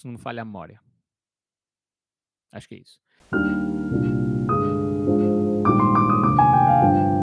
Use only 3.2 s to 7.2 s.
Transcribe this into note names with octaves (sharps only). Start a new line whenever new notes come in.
D#2 D#3 G3 A#3 D4 F6
C2 A#2 G3 D4
G2 D3 G#3 D#6
G#2 F3 G#3 D4
A#1 G#2 D#3 G3 D6
C6
D6
D#6
F1 D#2 D3 D6
G#5
G5
F5
G1 G2 F3 G5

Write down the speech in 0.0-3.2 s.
não me falha a memória. Acho que é isso.